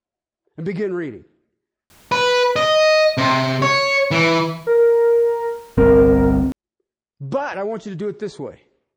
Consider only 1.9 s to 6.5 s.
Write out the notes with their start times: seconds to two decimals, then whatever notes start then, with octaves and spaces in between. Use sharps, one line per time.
2.12 B4
2.56 D#5
3.17 C3
3.62 C#5
4.11 E3
4.67 A#4
5.77 G1 C2 C4 A#4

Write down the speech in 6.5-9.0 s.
But I want you to do it this way.